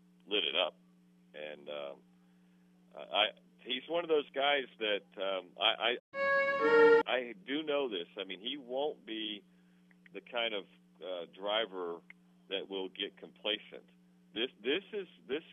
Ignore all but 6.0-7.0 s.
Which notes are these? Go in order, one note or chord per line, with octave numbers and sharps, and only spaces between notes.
C#5
D4 A#4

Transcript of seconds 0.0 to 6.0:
lit it up, and. Um, I he's one of those guys that um, I,